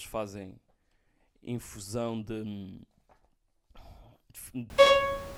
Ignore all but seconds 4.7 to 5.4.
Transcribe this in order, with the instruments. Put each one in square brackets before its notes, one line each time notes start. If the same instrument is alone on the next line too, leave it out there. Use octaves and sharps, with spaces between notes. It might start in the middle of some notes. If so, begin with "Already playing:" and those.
[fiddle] C#5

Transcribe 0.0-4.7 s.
fazem infusão de, de